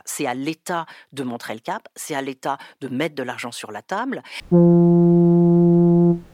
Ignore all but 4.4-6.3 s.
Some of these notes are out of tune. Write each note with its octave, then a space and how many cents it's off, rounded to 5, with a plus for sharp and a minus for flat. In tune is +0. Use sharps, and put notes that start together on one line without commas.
F3 -25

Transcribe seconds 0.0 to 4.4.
C'est à l'État de montrer le cap, c'est à l'État de mettre de l'argent sur la table